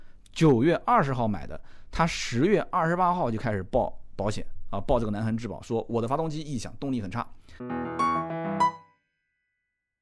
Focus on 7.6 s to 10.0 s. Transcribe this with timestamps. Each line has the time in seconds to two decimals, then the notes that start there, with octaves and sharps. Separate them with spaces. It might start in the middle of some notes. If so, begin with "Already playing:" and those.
Already playing: B2
7.70 E2
7.85 E2
7.99 E2 C#6
8.15 E3
8.30 E3
8.44 G2
8.60 B5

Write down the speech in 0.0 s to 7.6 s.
九月二十号买的，他十月二十八号就开始报保险啊，报这个南恒质保，说我的发动机异响，动力很差，